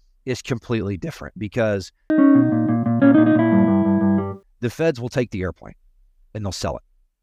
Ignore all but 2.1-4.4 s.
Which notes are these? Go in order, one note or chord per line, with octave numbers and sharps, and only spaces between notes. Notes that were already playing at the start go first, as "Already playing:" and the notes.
Already playing: D#4
C#4
B2
A#2
A#2
A#2
A#2 C#4
D#4
A#2
D#4
A#2 E4
G2
G2
G2
G2
G3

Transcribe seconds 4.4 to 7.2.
the feds will take the airplane and they'll sell it.